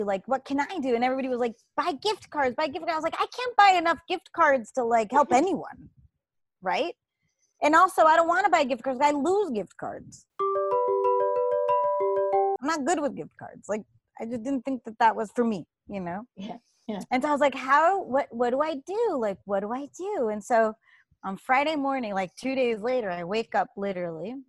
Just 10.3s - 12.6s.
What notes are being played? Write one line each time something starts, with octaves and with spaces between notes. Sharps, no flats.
G4 D6
D5
B4 B5
G4
B4 B5
D5
B4
D5
D5 B5
D5
G4
D5
G4 G5